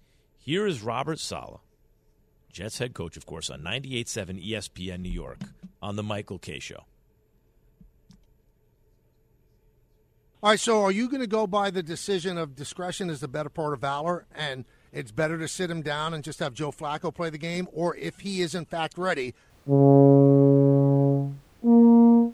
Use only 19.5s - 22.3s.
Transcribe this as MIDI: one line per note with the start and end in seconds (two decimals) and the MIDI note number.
19.69 21.33 49
21.64 22.24 58